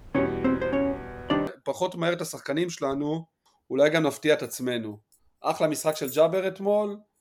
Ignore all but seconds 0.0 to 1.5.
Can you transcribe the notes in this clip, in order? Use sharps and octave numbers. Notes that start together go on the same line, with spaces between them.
E2 B2 G3 C#4 C#5
C4 C5
C5
C#4 C#5
D#3 G3 C4 D4 D#4 D5